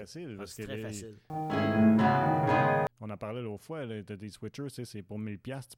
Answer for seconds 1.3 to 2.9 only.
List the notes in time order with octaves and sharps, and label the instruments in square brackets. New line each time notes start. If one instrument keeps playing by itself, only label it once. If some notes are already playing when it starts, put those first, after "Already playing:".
Already playing: [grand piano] D#3
[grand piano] G#2 [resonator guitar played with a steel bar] A3 C#4 E4 G#4
[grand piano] A2
[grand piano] C#3 [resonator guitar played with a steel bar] E3 G#3 B3 F#4
[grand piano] D#3
C#3
[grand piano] D#3 [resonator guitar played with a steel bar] G#3 B3 D#4 G#4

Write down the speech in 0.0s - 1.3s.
facile, parce que très facile.